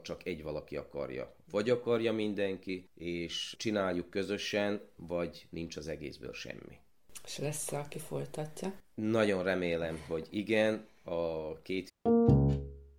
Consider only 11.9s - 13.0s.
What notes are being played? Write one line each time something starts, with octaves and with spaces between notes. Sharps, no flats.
A#3
C#2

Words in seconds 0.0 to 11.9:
csak egy valaki akarja. Vagy akarja mindenki, és csináljuk közösen, vagy nincs az egészből semmi. És lesz aki folytatja? Nagyon remélem, hogy igen, a két